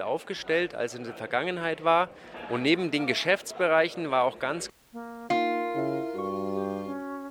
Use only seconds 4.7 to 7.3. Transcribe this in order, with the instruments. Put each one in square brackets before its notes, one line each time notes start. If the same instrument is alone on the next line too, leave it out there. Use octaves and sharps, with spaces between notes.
[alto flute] A#3
[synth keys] A#3 D#4 [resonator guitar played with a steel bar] F4 [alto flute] A#4
[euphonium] C#3 [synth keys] E4 E5
[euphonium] G2 [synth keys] F#4 C#6
[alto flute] G4
C#4